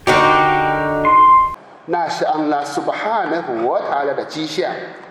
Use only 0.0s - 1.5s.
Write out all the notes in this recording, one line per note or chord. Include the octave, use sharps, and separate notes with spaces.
D3 D#4 F#4 G4 A#4
C6